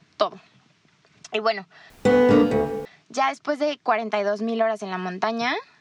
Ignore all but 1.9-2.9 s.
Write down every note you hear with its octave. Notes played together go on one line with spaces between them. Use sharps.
D2 B3
D3 A#3
D2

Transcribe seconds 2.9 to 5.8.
ya después de 42 mil horas en la montaña,